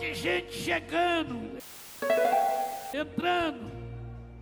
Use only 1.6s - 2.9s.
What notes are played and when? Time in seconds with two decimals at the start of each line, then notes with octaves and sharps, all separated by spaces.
2.02 C#5
2.10 E5
2.17 B4
2.25 F5
2.32 G5